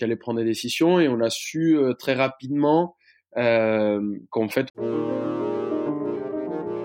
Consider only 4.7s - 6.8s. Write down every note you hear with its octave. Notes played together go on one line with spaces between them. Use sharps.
A#2 G#3
D#3
C4
D#3
G#3
G4
D#4
D3
A#2 G#3
C3 G4
A#2
C3 D#4
D#3 F3
A#2 G#3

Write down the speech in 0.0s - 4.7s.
allaient prendre des décisions, et on a su euh, très rapidement euh, qu'en fait